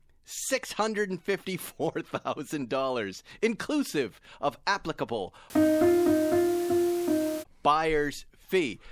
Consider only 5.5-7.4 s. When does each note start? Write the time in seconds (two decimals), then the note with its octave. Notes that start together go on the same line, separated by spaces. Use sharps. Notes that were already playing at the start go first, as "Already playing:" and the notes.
5.55 D#4
5.81 F4
6.06 D#4
6.32 F4
6.70 F4
7.08 D#4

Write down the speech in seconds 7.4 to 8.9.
buyer's fee.